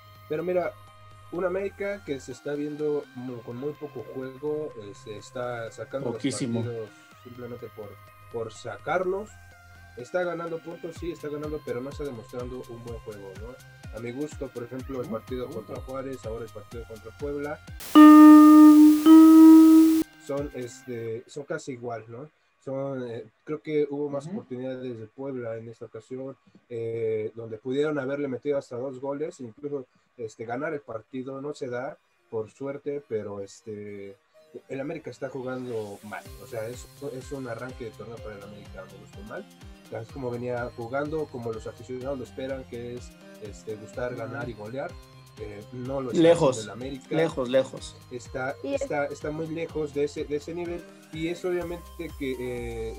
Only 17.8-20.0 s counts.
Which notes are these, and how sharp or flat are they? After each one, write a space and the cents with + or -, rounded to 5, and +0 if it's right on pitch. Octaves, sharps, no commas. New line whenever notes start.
D#4 -40
D#4 +45